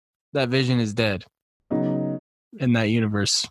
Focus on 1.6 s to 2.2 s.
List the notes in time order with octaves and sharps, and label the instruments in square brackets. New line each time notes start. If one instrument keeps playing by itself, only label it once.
[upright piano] C#3 F#3 B3 D#4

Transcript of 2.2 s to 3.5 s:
in that universe.